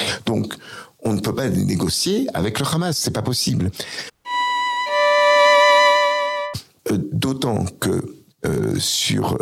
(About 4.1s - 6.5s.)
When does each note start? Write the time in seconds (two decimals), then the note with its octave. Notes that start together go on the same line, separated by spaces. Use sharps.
4.28 B5
4.90 D5 B5